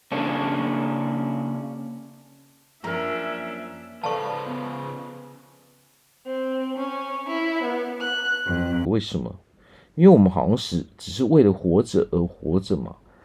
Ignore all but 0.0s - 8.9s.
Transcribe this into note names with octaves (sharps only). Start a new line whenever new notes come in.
C#3 A#3 C#4 D4
F#2 F3 A#3 C#4 D4 A#4 E5 A#5
C#3 F3 A4 B4 D5 F5 A5 C#6
B3
C4
C#4
E4
B3
F#6
F2